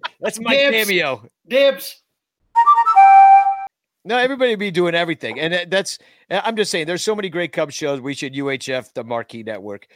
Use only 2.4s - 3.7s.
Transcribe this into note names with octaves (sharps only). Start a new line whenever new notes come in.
A#5
D6
A#5
E6
G5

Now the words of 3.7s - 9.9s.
No, everybody be doing everything, and that's. I'm just saying, there's so many great Cubs shows. We should UHF the Marquee Network.